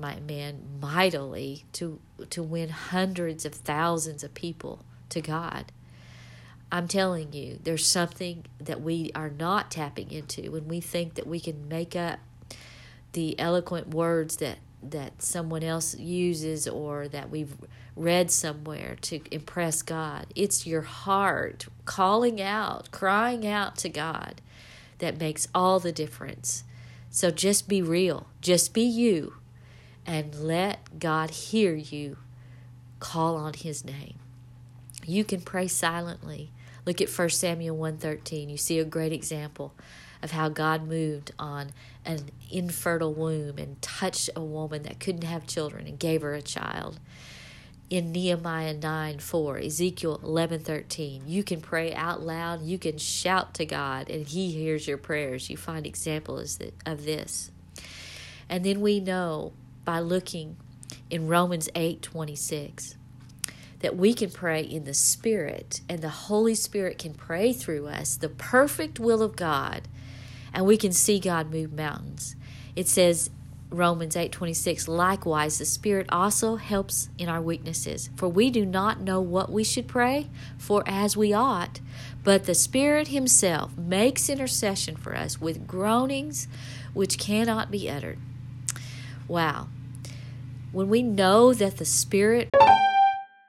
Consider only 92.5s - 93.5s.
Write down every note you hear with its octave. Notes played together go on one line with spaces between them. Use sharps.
C#5
A5
G5